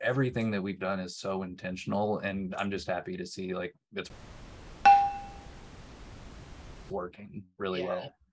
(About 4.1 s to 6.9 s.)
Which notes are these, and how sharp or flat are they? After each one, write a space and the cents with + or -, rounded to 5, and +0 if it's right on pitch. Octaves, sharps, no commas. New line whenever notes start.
G5 +35